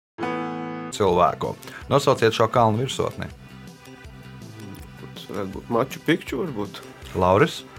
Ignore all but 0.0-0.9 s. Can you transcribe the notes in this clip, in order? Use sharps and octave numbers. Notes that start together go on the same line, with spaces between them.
A2 E3 B3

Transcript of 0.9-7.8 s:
cilvēku. Nosauciet šo kalnu virsotni. Tas varētu būt maču pikču, varbūt. Lauris,